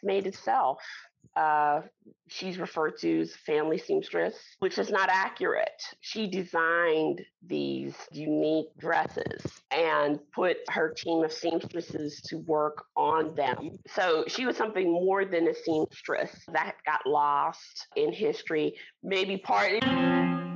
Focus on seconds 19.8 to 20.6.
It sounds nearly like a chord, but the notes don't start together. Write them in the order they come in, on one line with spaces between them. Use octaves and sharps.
C4 C#4 F3